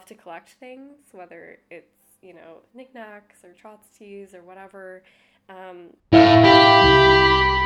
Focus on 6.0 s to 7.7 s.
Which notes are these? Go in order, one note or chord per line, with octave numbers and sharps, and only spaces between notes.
A2 E4 E5 F5
G4 B5
C2